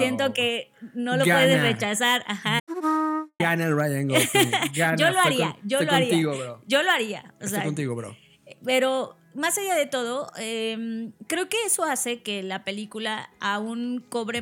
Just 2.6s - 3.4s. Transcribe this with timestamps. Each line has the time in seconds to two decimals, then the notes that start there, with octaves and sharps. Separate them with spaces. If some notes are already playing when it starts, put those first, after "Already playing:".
2.68 E4
2.75 F#4
2.82 D#4